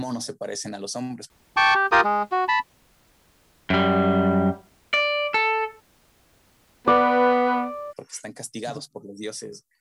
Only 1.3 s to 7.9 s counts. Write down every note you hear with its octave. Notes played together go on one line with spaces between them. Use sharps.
G5 A5 C#6 D6
G4
F4 G4 A#4 D#6
G#3
F#4
A5 B5
F#2 G3
D5
A4
B3 B4 D5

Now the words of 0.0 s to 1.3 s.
monos se parecen a los hombres,